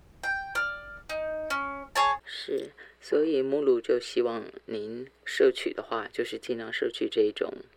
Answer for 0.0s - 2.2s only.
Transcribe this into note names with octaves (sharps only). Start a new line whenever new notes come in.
G5
D5 F6
D#4
C#4
G#4 C#5 A5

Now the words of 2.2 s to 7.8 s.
是，所以目录就希望您摄取的话，就是尽量摄取这一种。